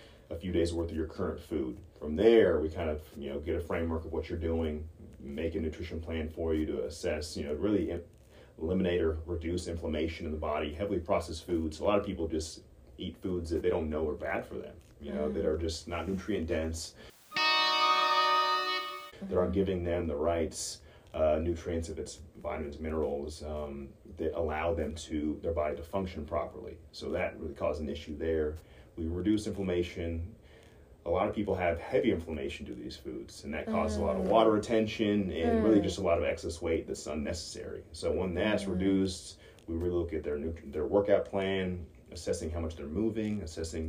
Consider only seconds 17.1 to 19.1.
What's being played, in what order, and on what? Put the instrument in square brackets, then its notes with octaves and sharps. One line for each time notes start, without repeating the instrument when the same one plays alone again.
[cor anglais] D#4 [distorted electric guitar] F#4 [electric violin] D5 D#6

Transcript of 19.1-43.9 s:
That aren't giving them the right uh, nutrients, if it's vitamins, minerals, um, that allow them to their body to function properly. So that really caused an issue there. We reduce inflammation. A lot of people have heavy inflammation due to these foods, and that causes a lot of mm. water retention and really mm. just a lot of excess weight that's unnecessary. So when that's mm. reduced, we really look at their their workout plan, assessing how much they're moving, assessing